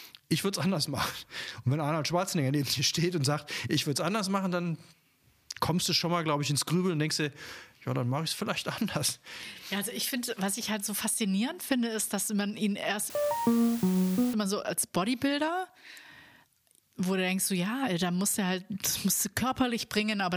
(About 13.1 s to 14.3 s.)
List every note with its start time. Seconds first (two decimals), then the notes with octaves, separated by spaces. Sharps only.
13.15 D5
13.31 A#5
13.47 A#3
13.83 F#3
14.18 B3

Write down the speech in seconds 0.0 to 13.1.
Ich würde es anders machen. Und wenn Arnold Schwarzenegger neben dir steht und sagt, ich würde es anders machen, dann kommst du schon mal, glaube ich, ins Grübeln und denkst dir, ja, dann mache ich es vielleicht anders. Ja, also ich finde, was ich halt so faszinierend finde, ist, dass man ihn erst